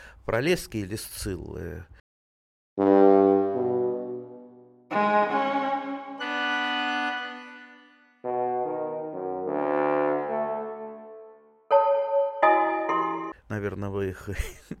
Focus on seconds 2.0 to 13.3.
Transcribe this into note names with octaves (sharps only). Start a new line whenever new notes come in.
G2
B2
G#3
C#4
B3 D4 F#6
B2
D#3
F#2
D2
A3
A4 C#5 A5
E4 F#4 D#5 G#5 D#6
E4 G4 A4 C6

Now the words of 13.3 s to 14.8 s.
Наверное, вы их